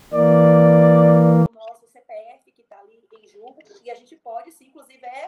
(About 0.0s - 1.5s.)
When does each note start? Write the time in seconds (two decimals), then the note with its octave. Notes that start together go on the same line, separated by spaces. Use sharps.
0.14 E3 A#3 D5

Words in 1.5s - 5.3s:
o nosso CPF que está ali em jogo, e a gente pode, sim, inclusive é